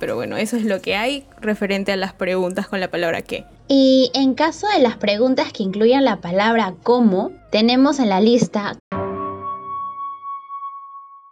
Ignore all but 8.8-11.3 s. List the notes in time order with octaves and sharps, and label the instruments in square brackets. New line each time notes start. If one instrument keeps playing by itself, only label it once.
[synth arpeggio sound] G2 C3 G3 [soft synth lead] C#6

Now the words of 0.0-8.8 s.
Pero bueno, eso es lo que hay referente a las preguntas con la palabra qué. Y en caso de las preguntas que incluyan la palabra cómo, tenemos en la lista